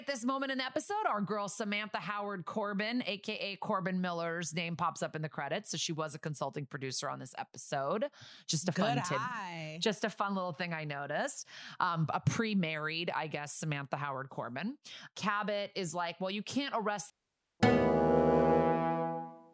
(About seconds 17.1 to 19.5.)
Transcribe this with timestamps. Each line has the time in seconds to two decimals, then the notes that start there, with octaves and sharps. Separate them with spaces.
17.63 D#2 E3 B3 B4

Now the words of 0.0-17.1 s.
at this moment in the episode, our girl Samantha Howard Corbin, aka Corbin Miller's name pops up in the credits. So she was a consulting producer on this episode. Just a fun Good tip. eye. Just a fun little thing I noticed. Um, a pre-married, I guess, Samantha Howard Corbin. Cabot is like, well, you can't arrest